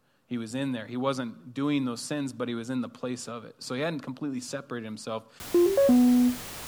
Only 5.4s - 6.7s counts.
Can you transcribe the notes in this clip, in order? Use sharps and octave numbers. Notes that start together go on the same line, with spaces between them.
F4
G4
C#5
B3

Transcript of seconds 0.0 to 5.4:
He was in there. He wasn't doing those sins, but he was in the place of it. So he hadn't completely separated himself.